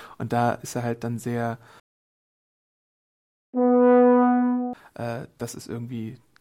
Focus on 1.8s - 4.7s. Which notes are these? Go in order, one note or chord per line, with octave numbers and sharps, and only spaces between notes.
B3